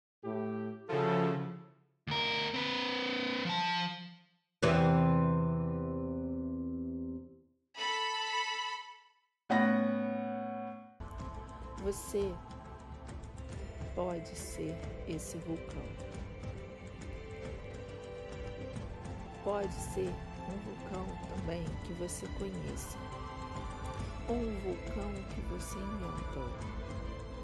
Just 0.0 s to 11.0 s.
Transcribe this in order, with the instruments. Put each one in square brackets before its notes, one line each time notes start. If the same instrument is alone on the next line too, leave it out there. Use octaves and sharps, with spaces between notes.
[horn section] A2 G4
[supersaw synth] C#3 F3 [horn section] E4 F#4 A4
[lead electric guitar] D2 A#4
C4 B4
F3 A5
[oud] E2 C3 E3
[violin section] A4 B5
[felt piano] A2 B3 C#4 F#5 B5 A#6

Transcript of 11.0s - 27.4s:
Você pode ser esse vulcão. Pode ser um vulcão também que você conheça, ou um vulcão que você inventou.